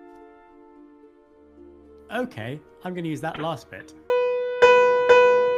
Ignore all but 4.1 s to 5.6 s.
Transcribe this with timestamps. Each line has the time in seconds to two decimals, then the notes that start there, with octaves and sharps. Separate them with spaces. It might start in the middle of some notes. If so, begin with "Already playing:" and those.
Already playing: B4
4.62 B4
5.09 B4